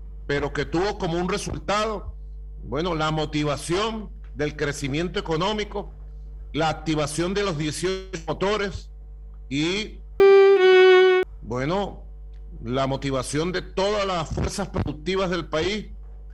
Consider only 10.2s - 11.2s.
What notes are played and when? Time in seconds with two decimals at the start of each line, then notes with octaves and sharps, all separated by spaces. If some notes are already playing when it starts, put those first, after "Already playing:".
Already playing: G4
10.60 F#4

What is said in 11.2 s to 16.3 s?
bueno, la motivación de todas las fuerzas productivas del país